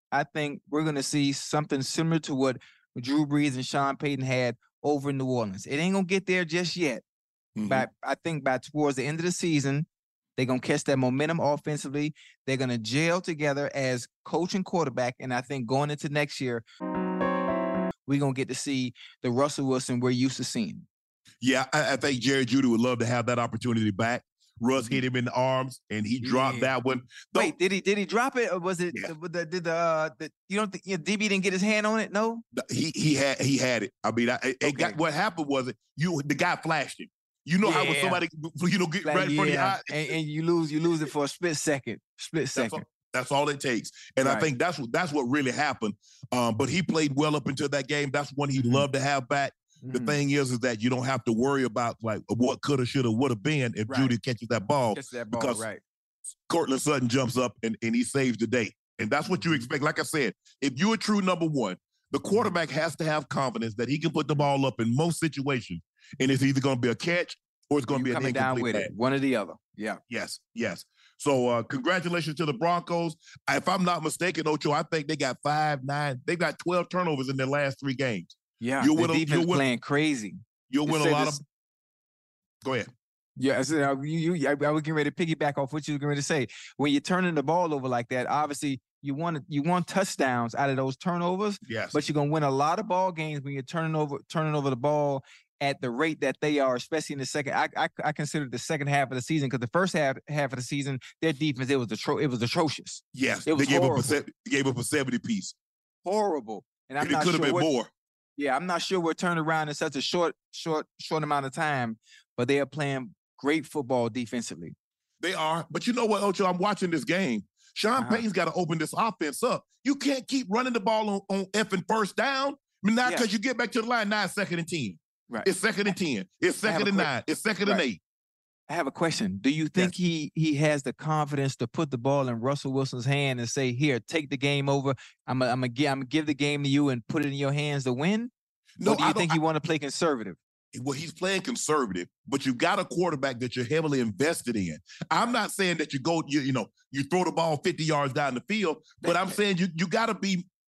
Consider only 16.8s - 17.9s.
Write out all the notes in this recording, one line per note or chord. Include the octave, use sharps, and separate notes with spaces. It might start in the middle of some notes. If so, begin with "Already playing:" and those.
Already playing: F#3 C4 D#4
F#3
C4 C#5
E4
F#3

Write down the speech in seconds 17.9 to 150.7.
we're gonna get to see the Russell Wilson we're used to seeing. Yeah, I, I think Jerry Jeudy would love to have that opportunity back. Russ hit him in the arms and he dropped yeah. that one. Though, Wait, did he did he drop it or was it yeah. the, did the, uh, the you don't think you know, DB didn't get his hand on it? No, he he had he had it. I mean, I, it okay. got, what happened was it you the guy flashed him. You know yeah. how when somebody you know get like, right in front of your eye and, and, you lose you lose it for a split second, split second. That's all, that's all it takes, and right. I think that's what that's what really happened. Um, but he played well up until that game. That's one he'd mm-hmm. love to have back. The mm-hmm. thing is, is that you don't have to worry about like what could have, should have, would have been if right. Jeudy catches that ball. Catches that ball, because right. Courtland Sutton jumps up and, and he saves the day. And that's what you mm-hmm. expect. Like I said, if you're a true number one, the mm-hmm. quarterback has to have confidence that he can put the ball up in most situations. And it's either going to be a catch or it's going to be coming down with pass. it, one or the other. Yeah. Yes. Yes. So uh, congratulations to the Broncos. If I'm not mistaken, Ocho, I think they got five, nine, they got 12 turnovers in their last three games. Yeah, you'll win. A, you'll win, playing crazy. You'll win a lot this, of. Go ahead. Yeah, I said, uh, you, you, I, I was getting ready to piggyback off what you were going to say. When you're turning the ball over like that, obviously you want you want touchdowns out of those turnovers. Yes. But you're gonna win a lot of ball games when you're turning over turning over the ball at the rate that they are, especially in the second. I I, I consider the second half of the season because the first half half of the season, their defense it was atro- it was atrocious. Yes, it was they gave horrible. up a gave up a seventy piece. Horrible, and I'm and it could have sure been more. Yeah, I'm not sure we're turned around in such a short, short, short amount of time, but they are playing great football defensively. They are. But you know what, Ocho? I'm watching this game. Sean uh-huh. Payton's got to open this offense up. You can't keep running the ball on, on F and first down. I mean, now because yeah. you get back to the line, now it's second and 10. Right. It's second and 10. It's second and nine. It's second right. and eight. I have a question. Do you think yes. he he has the confidence to put the ball in Russell Wilson's hand and say, "Here, take the game over. I'm gonna I'm gonna give, I'm gonna give the game to you and put it in your hands to win"? No, or do you think he want to play conservative? Well, he's playing conservative, but you've got a quarterback that you're heavily invested in. I'm not saying that you go, you, you know, you throw the ball 50 yards down the field, but I'm saying you you got to be.